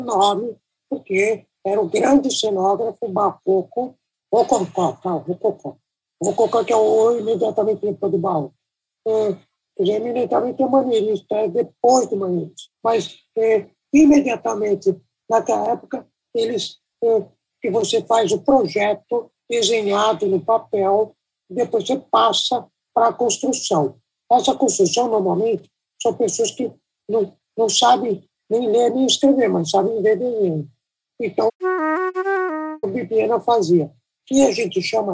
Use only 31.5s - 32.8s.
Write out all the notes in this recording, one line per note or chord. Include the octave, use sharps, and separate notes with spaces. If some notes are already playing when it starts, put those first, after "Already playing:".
F#4
D#4
F#4
F#4
G4
F#4
D#4